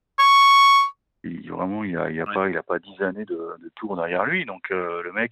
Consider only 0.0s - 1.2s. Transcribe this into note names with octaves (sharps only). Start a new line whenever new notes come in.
C#6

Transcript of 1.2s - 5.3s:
Il vraiment, il a, il a Ouais. pas, il a pas dix années de, de tour derrière lui, donc euh, le mec,